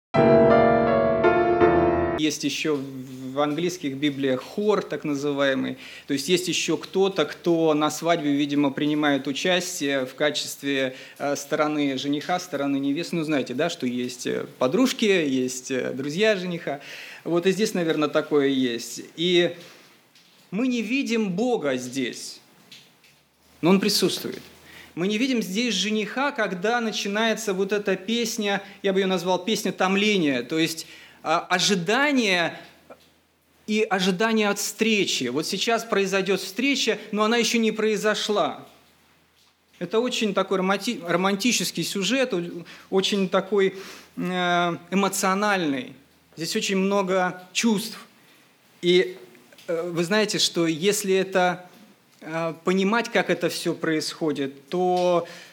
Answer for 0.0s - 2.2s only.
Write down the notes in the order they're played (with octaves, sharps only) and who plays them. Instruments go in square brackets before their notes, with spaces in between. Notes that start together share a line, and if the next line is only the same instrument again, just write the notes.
[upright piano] E1 D2 C#3 E3 A#3 E5 G5
D5 F5
C#5 E5
F4 A4
F1 E2 E3 F4 A4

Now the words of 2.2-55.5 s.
Есть еще в английских библиях хор, так называемый. То есть есть еще кто-то, кто на свадьбе, видимо, принимает участие в качестве стороны жениха, стороны невесты. Ну, знаете, да, что есть подружки, есть друзья жениха. Вот и здесь, наверное, такое есть. И мы не видим Бога здесь, но Он присутствует. Мы не видим здесь жениха, когда начинается вот эта песня, я бы ее назвал песня томления, то есть а, ожидание и ожидание от встречи. Вот сейчас произойдет встреча, но она еще не произошла. Это очень такой романтический сюжет, очень такой э, эмоциональный. Здесь очень много чувств. И Э, вы знаете, что если это понимать, как это все происходит, то